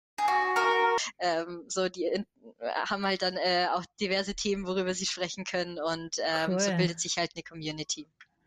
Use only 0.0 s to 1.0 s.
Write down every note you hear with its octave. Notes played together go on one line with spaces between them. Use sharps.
G#4
F#4
F#4 A#4